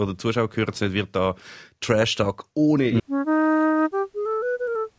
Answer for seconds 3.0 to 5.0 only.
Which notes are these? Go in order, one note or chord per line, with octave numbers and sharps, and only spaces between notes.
C#4
D#4
G4
G#4
A4
B4
B4
A#4
A4